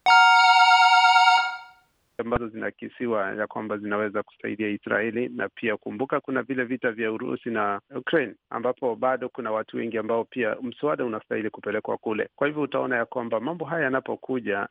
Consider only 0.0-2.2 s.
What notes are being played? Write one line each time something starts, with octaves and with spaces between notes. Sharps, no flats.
F#5 A#5 F6